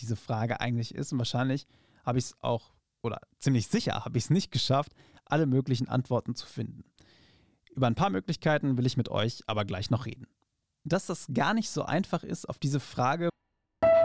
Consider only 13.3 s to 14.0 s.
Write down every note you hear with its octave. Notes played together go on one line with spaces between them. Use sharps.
E5